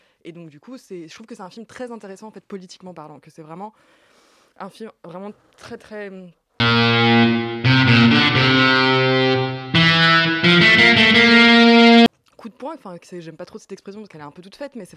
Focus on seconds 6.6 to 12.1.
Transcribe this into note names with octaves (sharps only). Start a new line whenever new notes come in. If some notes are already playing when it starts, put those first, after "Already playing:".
Already playing: A#2
C3
A#2
D3
C3
E3
F3
A3
A#3
A3
A#3